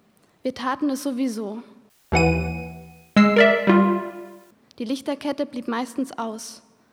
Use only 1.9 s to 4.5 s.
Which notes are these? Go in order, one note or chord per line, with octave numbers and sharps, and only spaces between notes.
D#2 E3 F#5 D#7
G#3 E6 C7
A#4 D5 E5
G3 F4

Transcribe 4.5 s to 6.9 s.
Die Lichterkette blieb meistens aus.